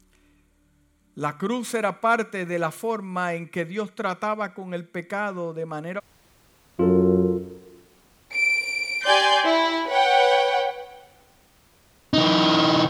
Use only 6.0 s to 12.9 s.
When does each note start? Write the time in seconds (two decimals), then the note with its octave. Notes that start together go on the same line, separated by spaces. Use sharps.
6.79 F#2 F4 A4 A#4
8.35 D7
9.05 G4 D5 G#5 C6 G6
9.46 E4
9.88 B4 C#5 F#5 G5
12.14 E3 D#4